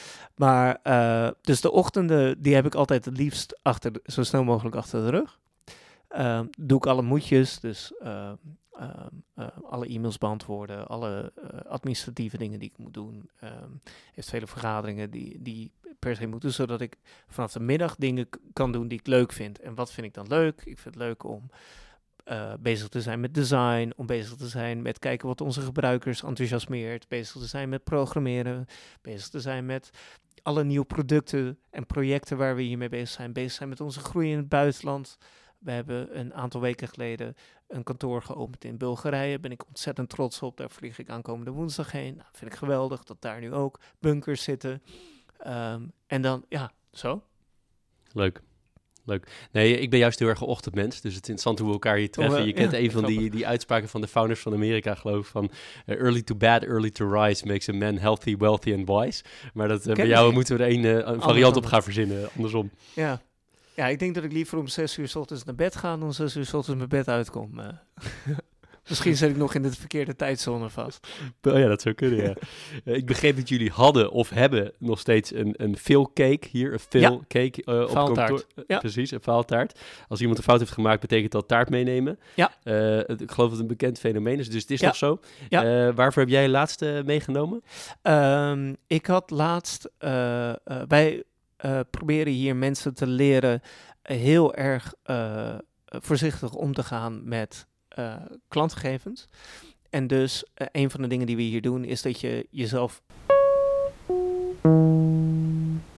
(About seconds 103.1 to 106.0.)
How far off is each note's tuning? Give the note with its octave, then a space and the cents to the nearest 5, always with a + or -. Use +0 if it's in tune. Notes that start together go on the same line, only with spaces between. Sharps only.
C#5 +0
F#4 -35
D#3 +45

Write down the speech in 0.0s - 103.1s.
Maar, uh, dus de ochtenden, die heb ik altijd het liefst achter, zo snel mogelijk achter de rug. Uh, doe ik alle moedjes, dus alle e-mails beantwoorden, alle administratieve dingen die ik moet doen. heeft vele vergaderingen die, die per se moeten, zodat ik vanaf de middag dingen kan doen die ik leuk vind. En wat vind ik dan leuk? Ik vind het leuk om uh, bezig te zijn met design, om bezig te zijn met kijken wat onze gebruikers enthousiasmeert, bezig te zijn met programmeren, bezig te zijn met alle nieuwe producten en projecten waar we hiermee bezig zijn, bezig zijn met onze groei in het buitenland. We hebben een aantal weken geleden een kantoor geopend in Bulgarije. Daar ben ik ontzettend trots op. Daar vlieg ik aankomende woensdag heen. Nou, vind ik geweldig dat daar nu ook bunkers zitten. Um, en dan, ja, zo. Leuk. Leuk. Nee, ik ben juist heel erg een ochtendmens, dus het is interessant hoe we elkaar hier treffen. je kent een van die, die uitspraken van de founders van Amerika, geloof ik, van uh, early to bed, early to rise makes a man healthy, wealthy and wise. Maar dat, uh, bij jou moeten we er een, uh, een variant op gaan verzinnen, andersom. Ja. ja, ik denk dat ik liever om zes uur s ochtends naar bed ga dan zes uur s ochtends mijn bed uitkom. Misschien zit ik nog in de verkeerde tijdzone vast. Oh ja, dat zou kunnen, ja. Eh, ik begreep dat jullie hadden of hebben nog steeds een, een veel cake hier. Een veel cake uh, op kantoor. Ja. Precies, een faaltaart. Als iemand een fout heeft gemaakt, betekent dat taart meenemen. Ja. Uh, ik geloof dat het een bekend fenomeen is, dus het is nog zo. Ja. waarvoor heb jij laatst meegenomen? Um, ik had laatst... wij proberen hier mensen te leren heel erg voorzichtig om te gaan met uh, klantgegevens. En dus uh, een van de dingen die we hier doen is dat je jezelf